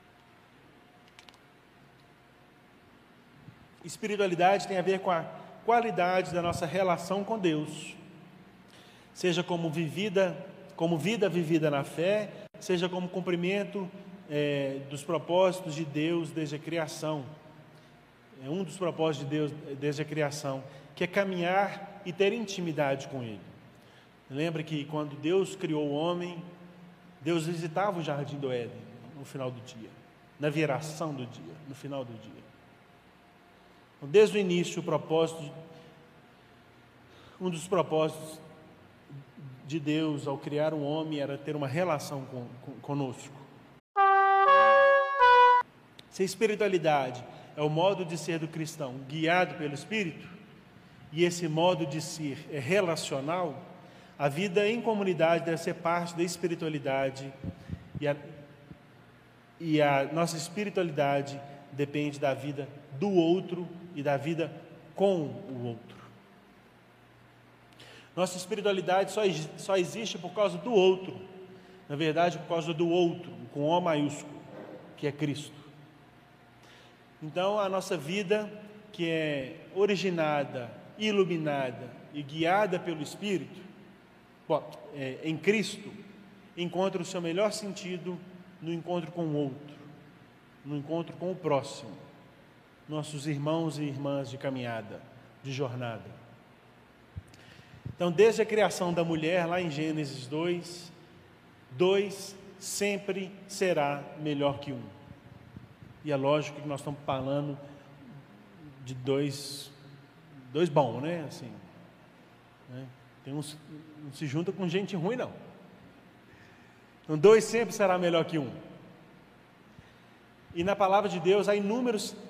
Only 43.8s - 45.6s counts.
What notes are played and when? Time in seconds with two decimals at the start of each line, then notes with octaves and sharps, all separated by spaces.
43.97 G4
44.46 C#5
45.20 B4